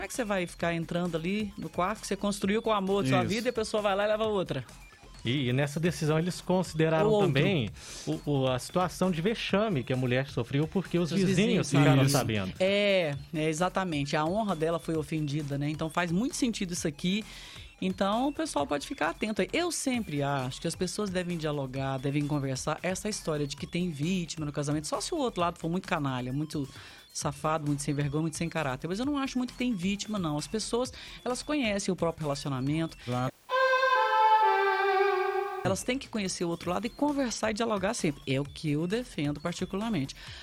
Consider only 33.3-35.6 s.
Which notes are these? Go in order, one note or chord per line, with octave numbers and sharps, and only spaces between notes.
C5
A4
G4